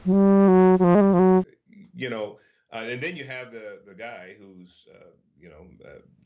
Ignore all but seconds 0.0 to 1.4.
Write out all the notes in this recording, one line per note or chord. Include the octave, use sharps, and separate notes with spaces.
F#3
G3
F#3
F#3
F3
G#3
G3
F3
F#3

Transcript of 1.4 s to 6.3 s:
you know, uh, and then you have the the guy who's uh, you know uh,